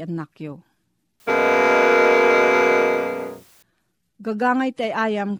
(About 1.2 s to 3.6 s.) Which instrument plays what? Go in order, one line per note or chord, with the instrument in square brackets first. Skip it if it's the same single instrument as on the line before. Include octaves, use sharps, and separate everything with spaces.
[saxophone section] F#2 B2 G#3 A#3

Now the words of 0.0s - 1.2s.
anakyo.